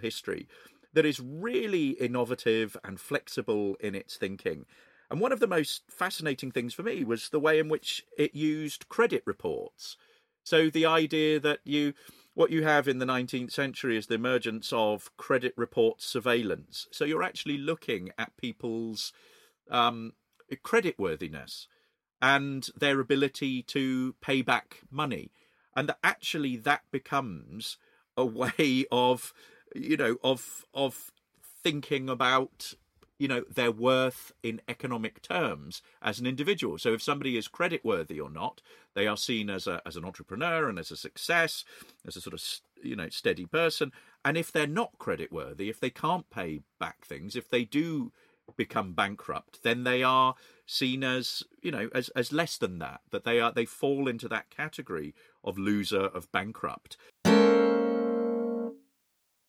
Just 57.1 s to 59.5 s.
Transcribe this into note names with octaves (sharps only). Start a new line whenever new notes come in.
G#3 A#3 C#4 A4 A#4 C5